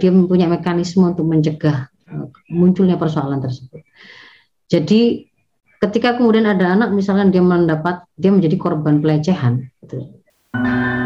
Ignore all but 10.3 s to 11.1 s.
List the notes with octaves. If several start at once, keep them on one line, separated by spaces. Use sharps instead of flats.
B2 F#6
A6
G6
A6